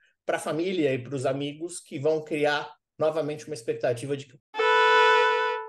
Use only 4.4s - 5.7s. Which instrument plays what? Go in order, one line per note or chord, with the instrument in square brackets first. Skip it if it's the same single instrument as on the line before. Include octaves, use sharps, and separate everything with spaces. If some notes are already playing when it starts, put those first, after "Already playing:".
[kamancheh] A4 B4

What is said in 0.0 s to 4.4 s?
a família e para os amigos que vão criar novamente uma expectativa de que o